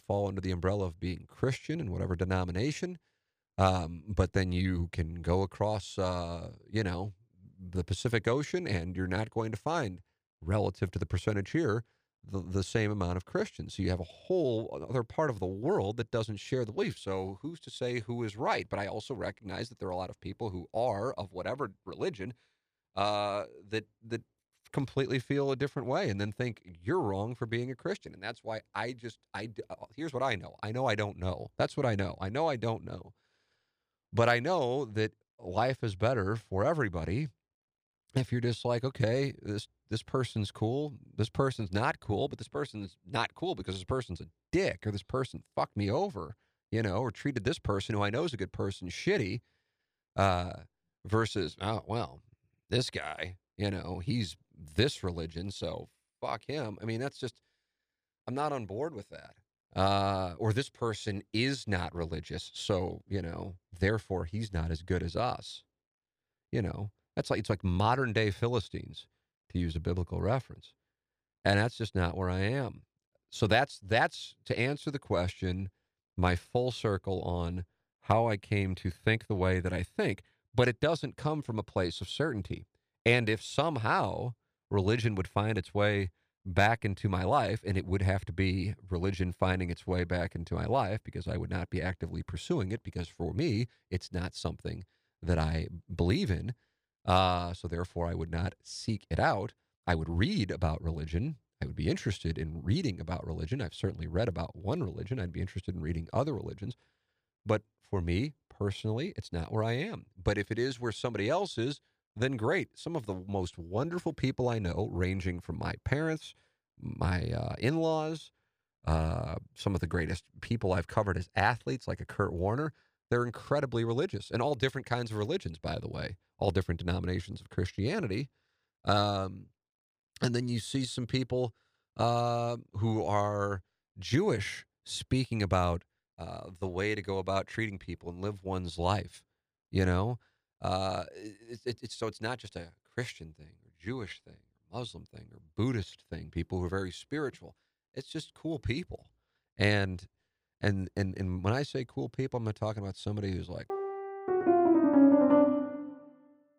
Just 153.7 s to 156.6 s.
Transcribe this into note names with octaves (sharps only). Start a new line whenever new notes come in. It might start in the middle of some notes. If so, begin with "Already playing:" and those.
Already playing: G4
F#4
F#4
F4
E4
D#4
D4
C#4
D4
C4
D4